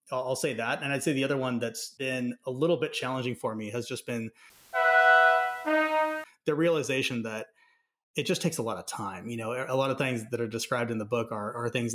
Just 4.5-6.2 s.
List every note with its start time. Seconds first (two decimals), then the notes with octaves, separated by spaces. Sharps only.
4.74 B4 E5 F#5
5.66 D#4